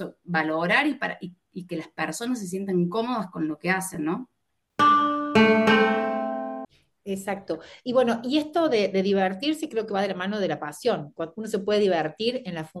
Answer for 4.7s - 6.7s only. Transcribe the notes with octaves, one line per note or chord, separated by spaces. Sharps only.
D4
A3
A3 C4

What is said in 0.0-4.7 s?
valorar y, para, y que las personas se sientan cómodas con lo que hacen, ¿no?